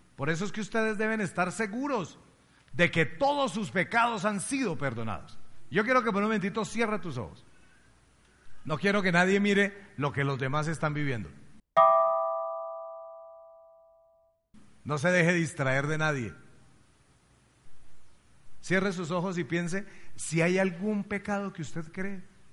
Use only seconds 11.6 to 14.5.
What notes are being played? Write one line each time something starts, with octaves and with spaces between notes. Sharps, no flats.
E5 G5 B5 D6 D#6